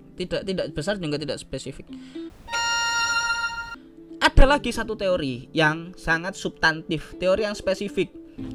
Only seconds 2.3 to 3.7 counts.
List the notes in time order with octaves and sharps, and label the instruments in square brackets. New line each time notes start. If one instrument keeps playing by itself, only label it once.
[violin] A#5 F6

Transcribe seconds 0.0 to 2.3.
tidak tidak besar juga tidak spesifik